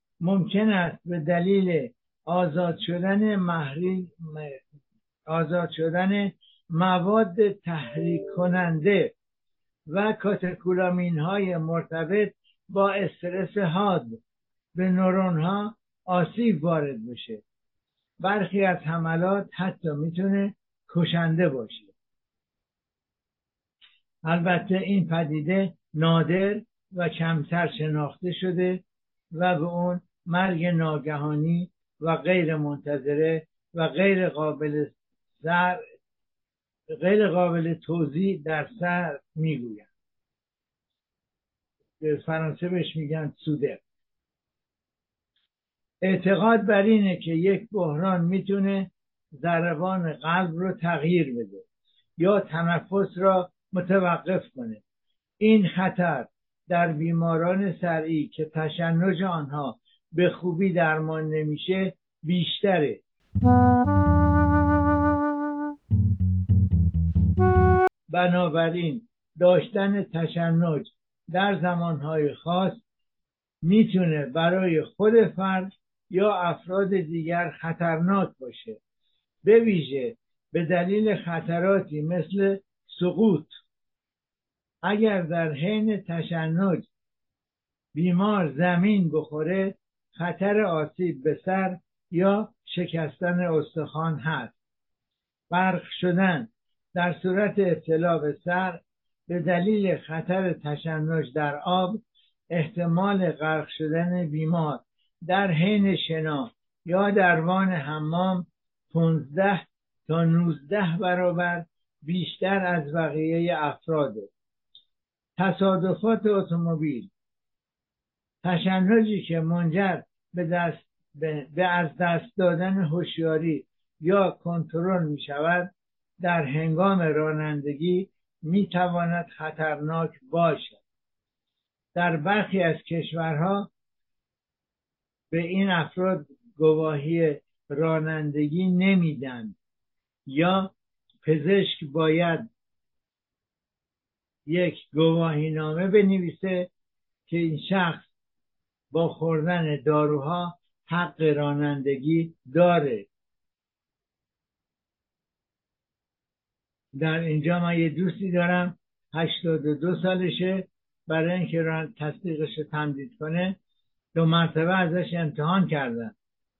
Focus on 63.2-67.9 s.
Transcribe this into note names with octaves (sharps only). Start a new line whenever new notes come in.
G2
F#2 A2 B3
G2 D4
F#2
E2 G2
F#2 A2
F#2
F#2 A2
E2 G2
E2
E2 G2
G2 F#4
F#2
E2 G2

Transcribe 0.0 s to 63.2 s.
ممکن است به دلیل آزاد شدن محریل آزاد شدن مواد تحریک کننده و کاتکولامین های مرتبط با استرس حاد به نورون ها آسیب وارد بشه. برخی از حملات حتی می‌تونه کشنده باشه. البته این پدیده نادر و کمتر شناخته شده و به اون مرگ ناگهانی و غیر منتظره و غیر قابل سر غیر قابل توضیح در سر می‌گویند به فرانسه بهش میگن سوده اعتقاد بر اینه که یک بحران می‌تونه ضربان قلب رو تغییر بده یا تنفس را متوقف کنه. این خطر در بیماران سرعی که تشنج آنها به خوبی درمان نمیشه بیشتره.